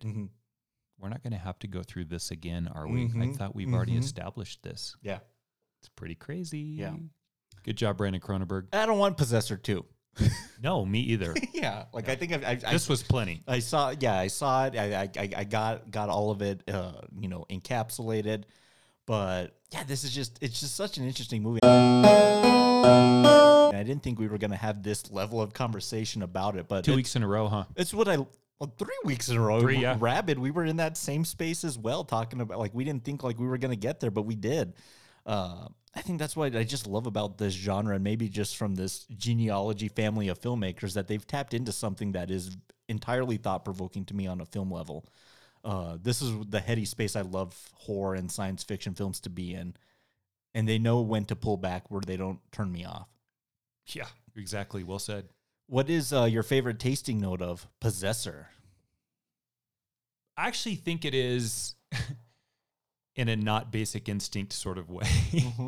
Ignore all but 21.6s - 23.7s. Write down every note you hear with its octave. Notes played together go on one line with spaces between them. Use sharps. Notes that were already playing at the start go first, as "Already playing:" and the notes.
B2
G#3
B3
B2
D4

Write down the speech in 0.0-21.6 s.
Mhm. We're not going to have to go through this again, are we? I Mhm. thought we've already Mhm. established this. Yeah. It's pretty crazy. Yeah. Good job, Brandon Cronenberg. I don't want Possessor 2. No, me either. yeah, like I think I've, I, This was plenty. I saw, yeah, I saw it. I, I, I got got all of it, uh, you know, encapsulated. But yeah, this is just it's just such an interesting movie.